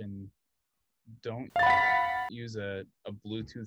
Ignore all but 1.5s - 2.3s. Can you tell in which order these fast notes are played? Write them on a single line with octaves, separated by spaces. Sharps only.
F5 A6 B5 F#5 B6